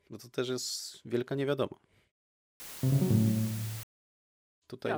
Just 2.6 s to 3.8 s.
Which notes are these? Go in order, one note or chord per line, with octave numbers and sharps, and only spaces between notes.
C3
C#3
F#3
A2